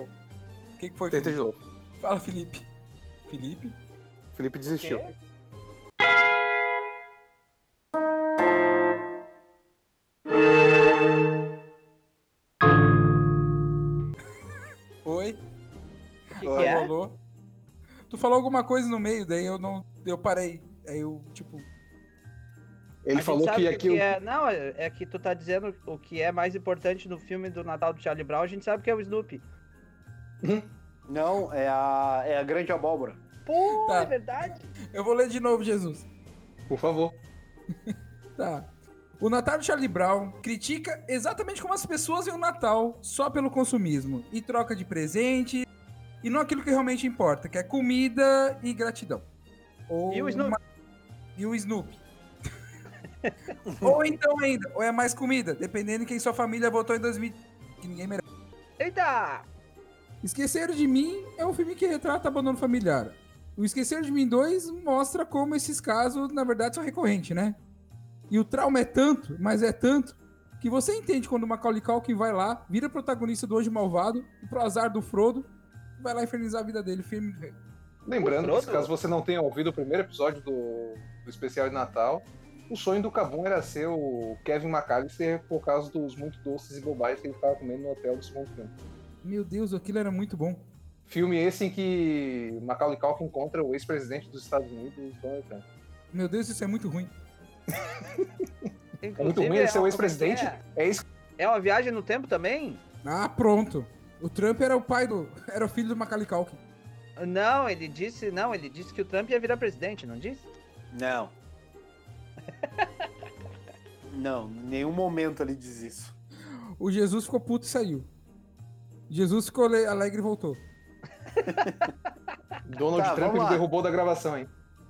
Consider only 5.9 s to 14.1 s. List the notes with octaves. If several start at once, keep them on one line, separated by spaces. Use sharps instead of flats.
G#4 B4 F5
D#4
A2 F3 A5
D#3 A4 A5
A1 D3 F4 C#6 D#6 G#6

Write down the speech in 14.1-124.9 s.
Oi? Que, que é? Rolou? Tu falou alguma coisa no meio, daí eu não. Eu parei. Aí eu, tipo. Ele A gente falou sabe que o aquilo. é... Não, é é que tu tá dizendo o que é mais importante no filme do Natal do Charlie Brown, a gente sabe que é o Snoopy. Não, é a, é a grande abóbora. Pô, Tá. é verdade? Eu vou ler de novo, Jesus. Por favor. Tá. O Natal de Charlie Brown critica exatamente como as pessoas veem o Natal só pelo consumismo e troca de presente e não aquilo que realmente importa, que é comida e gratidão. Ou E o Snoopy? uma- E o Snoopy. ou então ainda, ou é mais comida, dependendo de quem sua família votou em 2000, que ninguém merece. Eita! Esqueceram de Mim é um filme que retrata abandono familiar. O Esqueceram de Mim 2 mostra como esses casos, na verdade, são recorrentes, né? E o trauma é tanto, mas é tanto, que você entende quando o Macaulay Culkin vai lá, vira protagonista do Hoje Malvado, e pro azar do Frodo, vai lá infernizar a vida dele. Filme... Lembrando, que caso você não tenha ouvido o primeiro episódio do, do especial de Natal, o sonho do Cabum era ser o Kevin McAllister por causa dos muito doces e bobais que ele ficava comendo no hotel do segundo filme. Meu Deus, aquilo era muito bom. Filme esse em que Macaulay Culkin encontra o ex-presidente dos Estados Unidos, Donald Trump. Meu Deus, isso é muito ruim. É muito ruim ele ser o ex-presidente. É, É isso. é uma viagem no tempo também? Ah, pronto. O Trump era o pai do. Era o filho do Macaulay Culkin. Não, ele disse. Não, ele disse que o Trump ia virar presidente, não disse? Não. Não, em nenhum momento ele diz isso. O Jesus ficou puto e saiu. Jesus ficou le- alegre e voltou. Donald Tá, Trump me derrubou da gravação, hein?